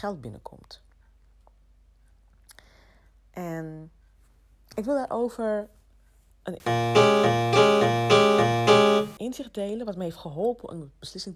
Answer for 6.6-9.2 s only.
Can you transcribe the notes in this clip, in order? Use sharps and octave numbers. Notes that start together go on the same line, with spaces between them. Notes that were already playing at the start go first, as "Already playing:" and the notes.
A#2
G#3 C#4 G4
A#2
G#3 C#4 G4
A#2
G#3 C#4 G4
A#2
G#3 C#4 G4